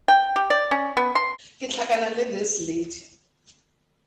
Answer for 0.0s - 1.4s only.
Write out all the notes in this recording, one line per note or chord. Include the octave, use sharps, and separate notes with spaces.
G5
G4
D5
C#4
B3
C6